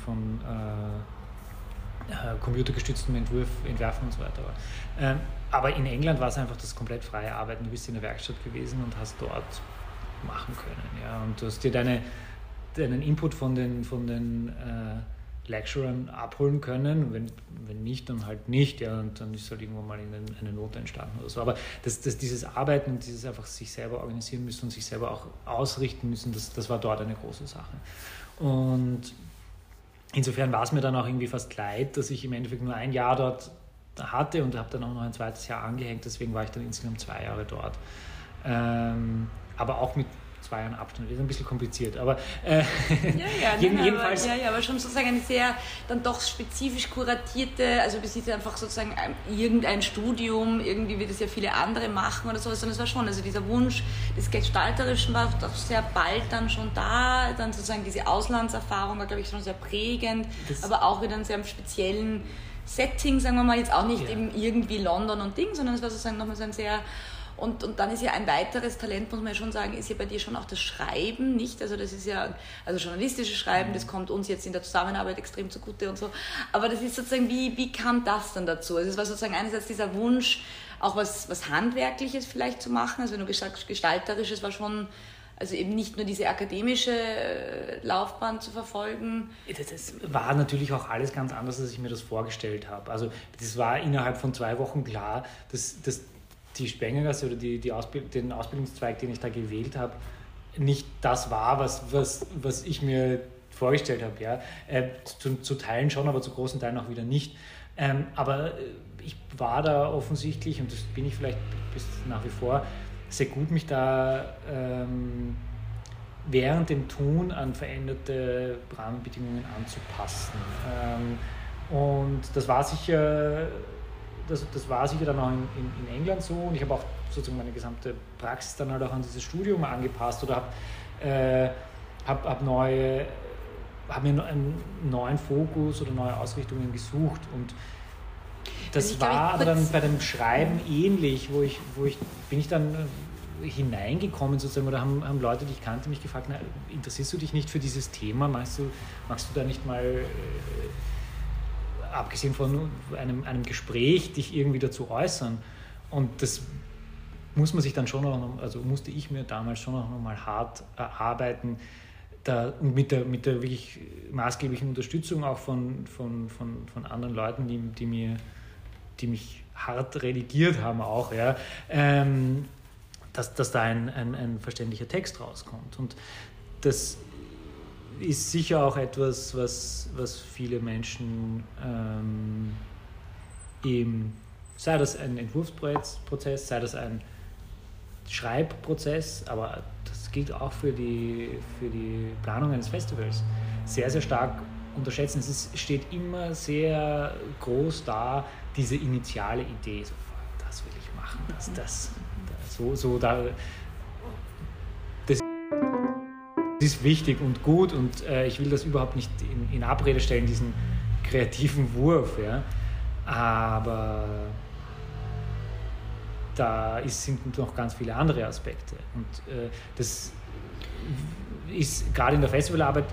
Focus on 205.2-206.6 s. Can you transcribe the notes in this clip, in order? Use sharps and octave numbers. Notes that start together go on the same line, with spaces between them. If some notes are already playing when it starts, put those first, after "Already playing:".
Already playing: E4
D4
C4
B3
C4
E4